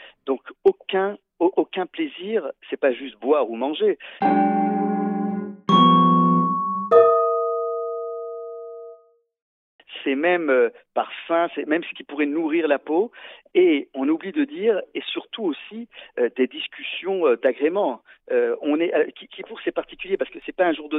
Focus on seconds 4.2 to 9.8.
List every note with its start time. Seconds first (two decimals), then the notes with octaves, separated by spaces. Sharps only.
4.22 F#3 G#3 D4 G5
5.69 F3 G3 B3 C#6
6.91 A#4 E5 D#6